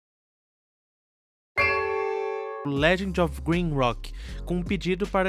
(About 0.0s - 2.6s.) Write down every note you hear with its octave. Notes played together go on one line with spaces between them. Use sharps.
G4 A4 C#5 D6 C7 D7 E7